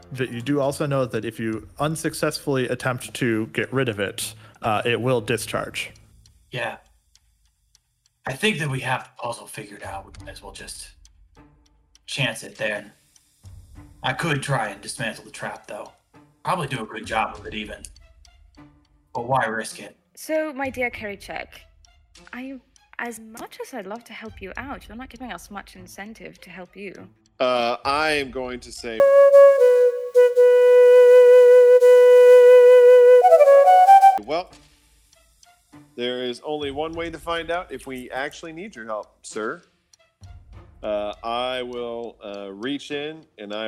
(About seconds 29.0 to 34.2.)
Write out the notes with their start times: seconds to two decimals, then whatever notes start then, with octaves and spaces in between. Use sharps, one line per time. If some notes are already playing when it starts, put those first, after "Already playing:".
Already playing: C#5
29.33 C#5
29.59 B4
30.15 B4
30.36 B4
31.80 B4
33.23 F#5
33.30 E5
33.39 D5
33.45 C#5
33.66 F#5
33.87 G5
34.01 G5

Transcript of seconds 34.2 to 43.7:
well, there is only one way to find out if we actually need your help, sir. Uh, I will uh, reach in and I